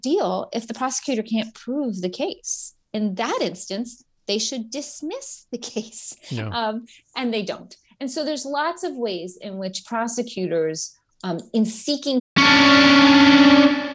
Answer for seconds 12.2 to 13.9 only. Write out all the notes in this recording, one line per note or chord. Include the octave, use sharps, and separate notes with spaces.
C#4 D4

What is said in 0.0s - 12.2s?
deal if the prosecutor can't prove the case? In that instance, they should dismiss the case, no. um, and they don't. And so there's lots of ways in which prosecutors, um, in seeking